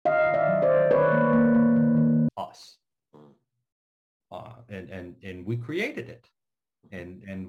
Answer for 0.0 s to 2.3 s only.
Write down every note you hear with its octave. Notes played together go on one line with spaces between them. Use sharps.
D#3 D#5 F5
D#3
D5 E5
F#3
C5 D5
D#3
D#3 B4 C#5
A#3
A#3
A#3
D#3
A#3